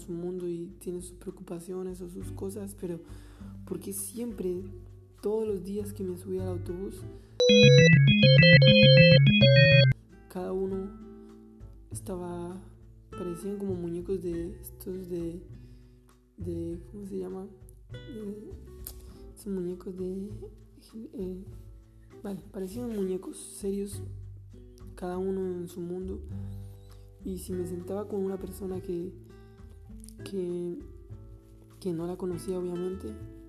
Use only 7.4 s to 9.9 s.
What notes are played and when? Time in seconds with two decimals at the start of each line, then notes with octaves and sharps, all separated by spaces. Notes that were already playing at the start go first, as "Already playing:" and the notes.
Already playing: B4
7.49 G#3
7.63 C#3
7.78 E3
7.93 C#3
8.08 G#3
8.23 C#3 C5
8.38 E3 C5
8.53 C#3
8.62 C5
8.67 G#3
8.83 C#3
8.97 E3
9.12 C#3
9.27 G#3
9.41 C3 C#5
9.56 D#3
9.72 C3